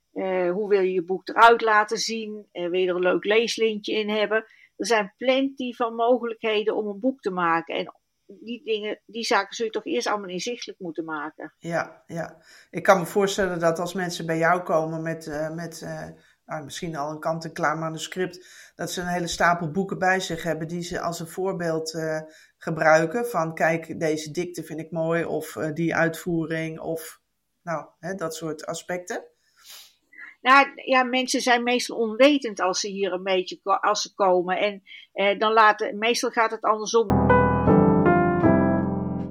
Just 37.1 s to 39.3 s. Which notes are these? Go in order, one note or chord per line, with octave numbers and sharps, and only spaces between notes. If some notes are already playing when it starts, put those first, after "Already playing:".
Already playing: E1 E2 C3 G3 B3
B4
G1 F2 E3 G3 D4 A4
F4
F1 F2 C3 G3 E4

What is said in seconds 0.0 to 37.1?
hoe wil je je boek eruit laten zien, wil je er een leuk leeslintje in hebben. Er zijn plenty van mogelijkheden om een boek te maken. En die dingen, die zaken zul je toch eerst allemaal inzichtelijk moeten maken. Ja, ja. Ik kan me voorstellen dat als mensen bij jou komen met, uh, met uh, nou, misschien al een kant-en-klaar manuscript, dat ze een hele stapel boeken bij zich hebben die ze als een voorbeeld uh, gebruiken. Van kijk, deze dikte vind ik mooi, of uh, die uitvoering, of nou, hè, dat soort aspecten. Nou ja, mensen zijn meestal onwetend als ze hier een beetje als ze komen. En eh, dan laten, meestal gaat het andersom.